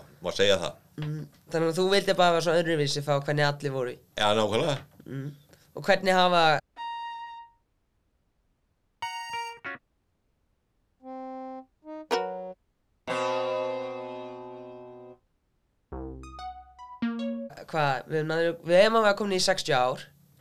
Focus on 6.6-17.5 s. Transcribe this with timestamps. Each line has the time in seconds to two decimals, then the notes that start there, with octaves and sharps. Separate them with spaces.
6.77 A#5
9.02 F#5 A#5
9.33 A#4
9.65 C#4 F4 F#4
11.02 C4
11.85 D#4
12.11 F#3 F#4 A#4 B4
13.07 B2 C4
15.92 C2
16.23 D#6
16.39 F#5
16.79 B5
17.02 A#3
17.19 C#5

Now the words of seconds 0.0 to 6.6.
maður segja það Mm. Þannig að þú vildi bara vera svo öðruvísi fá hvernig allir voru. já, nákvæmlega Mm. Og hvernig hafa,